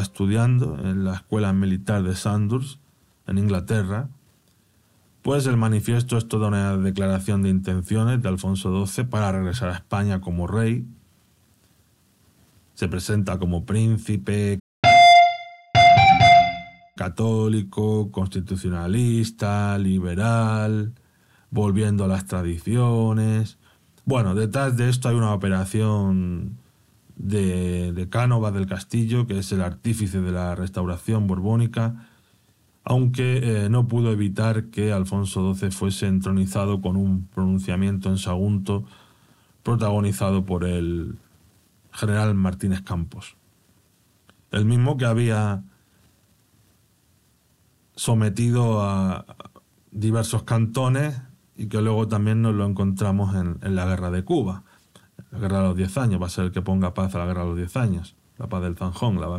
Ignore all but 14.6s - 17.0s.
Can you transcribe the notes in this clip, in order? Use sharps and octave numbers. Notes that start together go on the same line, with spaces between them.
F5
F5
G5
F5